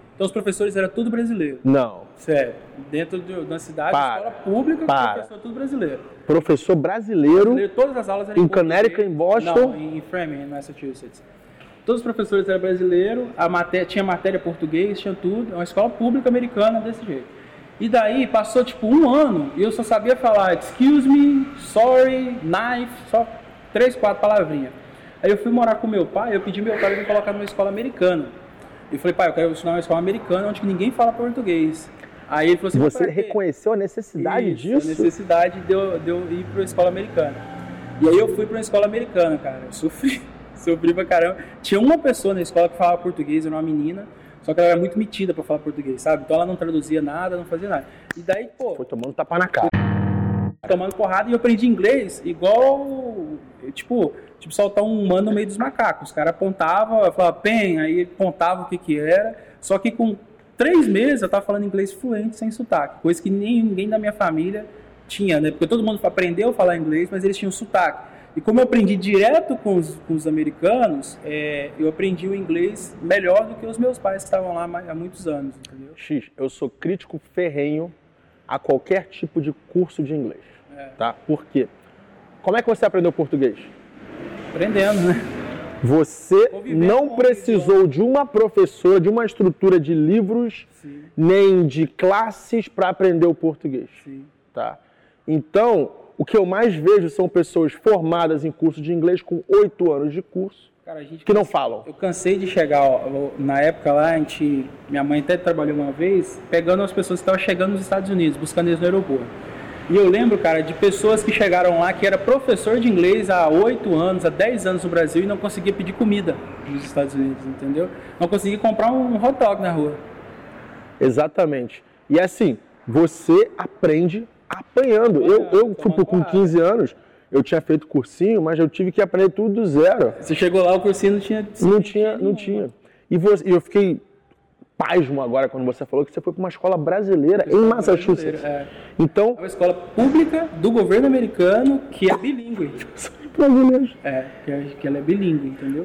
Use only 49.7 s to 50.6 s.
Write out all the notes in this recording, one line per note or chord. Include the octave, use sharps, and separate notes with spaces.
G2 A#2 D#3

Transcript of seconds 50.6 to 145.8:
tomando porrada e eu aprendi inglês igual, tipo, tipo soltar um humano no meio dos macacos. Os caras apontavam, eu falava, pen, aí apontava o que que era. Só que com três meses eu tava falando inglês fluente, sem sotaque. Coisa que nem, ninguém da minha família tinha, né? Porque todo mundo aprendeu a falar inglês, mas eles tinham sotaque. E como eu aprendi direto com os, com os americanos, é, eu aprendi o inglês melhor do que os meus pais que estavam lá há muitos anos, entendeu? X, eu sou crítico ferrenho a qualquer tipo de curso de inglês. É. Tá? Por quê? Como é que você aprendeu português? Aprendendo, né? Você não precisou de uma professora, de uma estrutura de livros, Sim, nem de classes para aprender o português. sim. Tá? Então, o que eu mais vejo são pessoas formadas em curso de inglês com oito anos de curso Cara, a gente que não falam. Eu cansei de chegar, ó, na época lá, a gente, minha mãe até trabalhou uma vez, pegando as pessoas que estavam chegando nos Estados Unidos, buscando eles no aeroporto. E eu lembro, cara, de pessoas que chegaram lá que era professor de inglês há 8 anos, há 10 anos no Brasil e não conseguia pedir comida nos Estados Unidos, entendeu? Não conseguia comprar um hot dog na rua. Exatamente. E assim, você aprende apanhando. Eu, eu tomando tipo, com porrada. 15 anos, eu tinha feito cursinho, mas eu tive que aprender tudo do zero. Você chegou lá, o cursinho não tinha... Não tinha, não tinha. E você- e eu fiquei pasmo agora quando você falou que você foi para uma escola brasileira em Massachusetts. É. Então, É uma escola pública do governo americano que é bilíngue. brasileiros. É, que, é, que ela é bilíngue, entendeu?